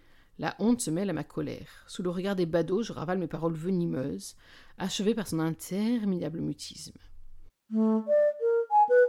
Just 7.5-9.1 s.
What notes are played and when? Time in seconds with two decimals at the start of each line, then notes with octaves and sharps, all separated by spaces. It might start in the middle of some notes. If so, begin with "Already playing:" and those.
7.71 A3
8.08 D5
8.41 A#4
8.71 G#5
8.89 B4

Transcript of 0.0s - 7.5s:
La honte se mêle à ma colère. Sous le regard des badauds, je ravale mes paroles venimeuses, achevées par son interminable mutisme.